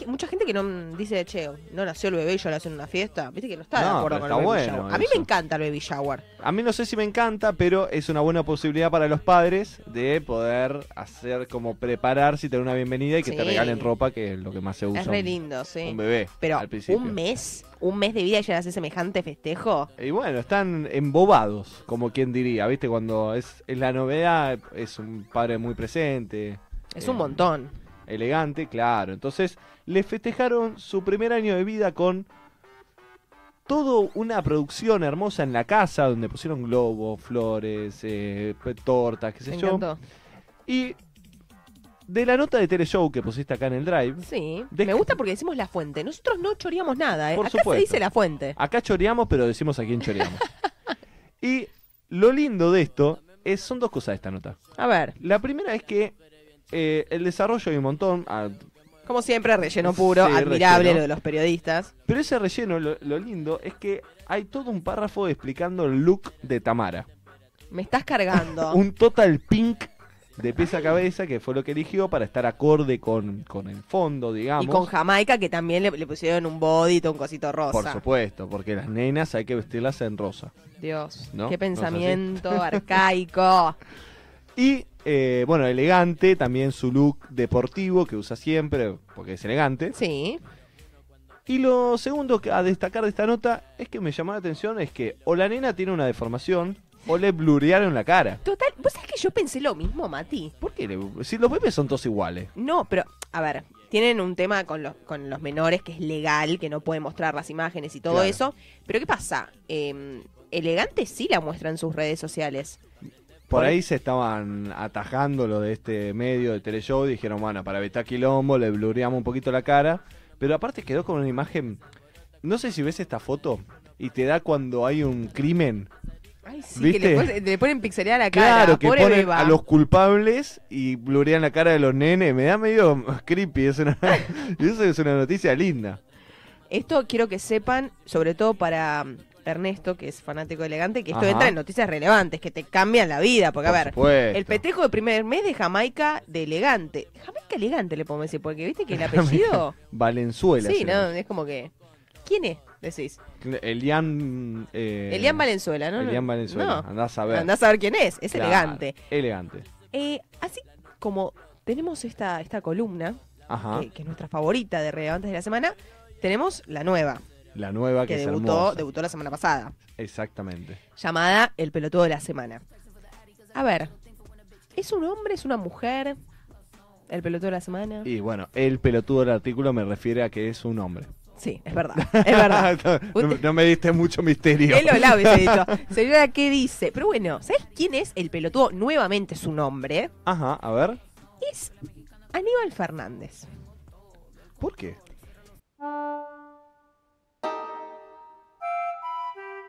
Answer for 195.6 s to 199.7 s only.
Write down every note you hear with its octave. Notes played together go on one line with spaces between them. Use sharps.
D4
D#4 G4 A4
F5 G5 E6
B5
G4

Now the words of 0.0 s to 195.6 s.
mucha gente que no dice, che, no nació el bebé y yo le hacen una fiesta. Viste que no está de acuerdo con el está baby bueno shower. A mí eso. me encanta el baby shower. A mí no sé si me encanta, pero es una buena posibilidad para los padres de poder hacer como prepararse y tener una bienvenida y que te regalen ropa, que es lo que más se usa. Es re un- lindo, sí. Un bebé. Pero al principio. un mes, un mes de vida y ya hace semejante festejo. Y bueno, están embobados, como quien diría, ¿viste? Cuando es, es la novedad, es un padre muy presente. Es eh, un montón. Elegante, claro. Entonces, le festejaron su primer año de vida con todo una producción hermosa en la casa, donde pusieron globos, flores, eh, tortas, qué sé Me yo. encantó. Y de la nota de teleshow que pusiste acá en el drive, Sí, me gusta porque decimos la fuente. Nosotros no choreamos nada, ¿eh? Por Acá supuesto. se dice la fuente. acá choreamos, pero decimos a quién choreamos. y lo lindo de esto es, son dos cosas de esta nota. A ver, La primera es que eh, el desarrollo hay un montón, ah, como siempre, relleno puro, Sí, admirable relleno. lo de los periodistas. pero ese relleno, lo, lo lindo es que hay todo un párrafo explicando el look de Tamara. Me estás cargando. Un total pink de pies a cabeza, que fue lo que eligió para estar acorde con, con el fondo, digamos. Y con Jamaica, que también le, le pusieron un bodito, un cosito rosa. Por supuesto, porque las nenas hay que vestirlas en rosa. Dios, ¿No? qué pensamiento arcaico. Y, eh, bueno, elegante, también su look deportivo que usa siempre, porque es elegante. Sí. Y lo segundo a destacar de esta nota es que me llamó la atención es que o la nena tiene una deformación o le blurearon la cara. Total, ¿vos sabés que yo pensé lo mismo, Mati? ¿Por qué? le- si los bebés son todos iguales. No, pero, a ver, tienen un tema con los, con los menores que es legal, que no pueden mostrar las imágenes y todo Claro. eso. Pero ¿qué pasa? Eh, Elegante sí la muestra en sus redes sociales. Por ahí se estaban atajando lo de este medio de teleshow y dijeron, bueno, para evitar quilombo le blureamos un poquito la cara. Pero aparte quedó con una imagen... No sé si ves esta foto y te da cuando hay un crimen. Ay, sí, ¿Viste? que le, pon- le ponen pixeleada la cara. Claro, que Pobre ponen beba. a los culpables y blurean la cara de los nenes. Me da medio creepy. Es una, eso es una noticia linda. Esto quiero que sepan, sobre todo para Ernesto, que es fanático de elegante, que esto Ajá. entra en noticias relevantes, que te cambian la vida. Porque, Por a ver, supuesto. el petejo de primer mes de Jamaica de elegante. Jamaica elegante le podemos decir, porque viste que el apellido. Valenzuela. sí, no, es como que. ¿Quién es? Decís. Elian. Eh, Elian Valenzuela, ¿no? Elian Valenzuela. No. Andás a ver. Andás a ver quién es. Es Claro, elegante. Elegante. Eh, así como tenemos esta, esta columna, Ajá. que, que es nuestra favorita de relevantes de la semana, tenemos la nueva, La nueva que, que es debutó, hermosa. debutó la semana pasada. Exactamente. llamada El pelotudo de la semana. A ver, ¿es un hombre, es una mujer? El pelotudo de la semana. Y bueno, el pelotudo del artículo me refiere a que es un hombre. Sí, es verdad, es verdad. no, no- no me diste mucho misterio. La hubiese dicho. Señora, ¿qué dice? Pero bueno, ¿sabes quién es el pelotudo? Nuevamente su nombre. Ajá, a ver. Es Aníbal Fernández. ¿Por qué?